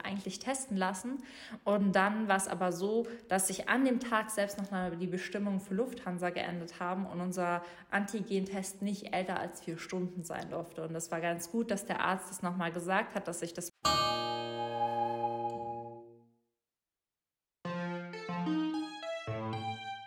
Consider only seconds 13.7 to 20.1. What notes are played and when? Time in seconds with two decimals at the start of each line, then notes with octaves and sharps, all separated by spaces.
13.85 A#2 D#4 G#5 D6
17.65 F3
18.13 A4
18.29 F3
18.46 D#4
18.74 G#5
19.02 E5
19.27 A2
19.53 G5